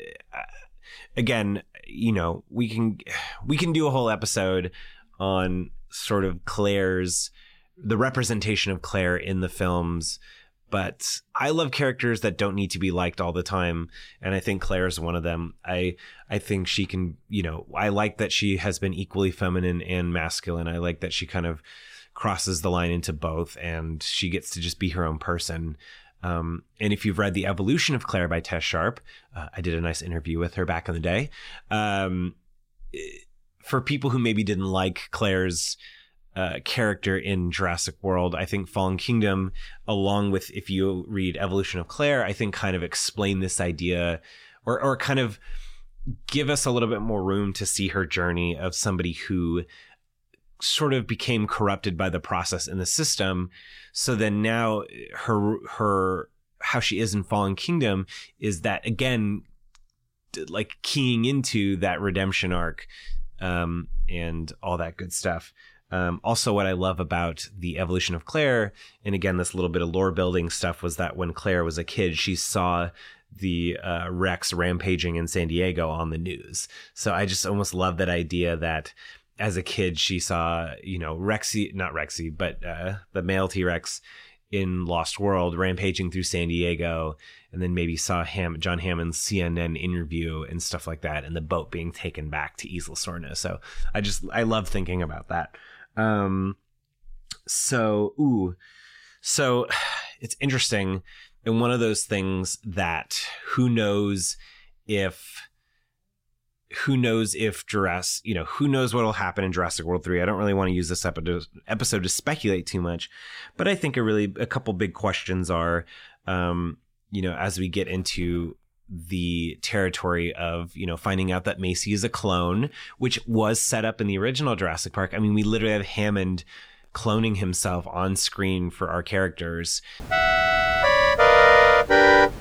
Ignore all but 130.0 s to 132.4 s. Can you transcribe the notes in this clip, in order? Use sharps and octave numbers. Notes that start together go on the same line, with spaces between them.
E5 F#5
C#5 D5 B5
A#4 B4 D5 D#5 F5
D4 G4 A#4 B4 G5 B5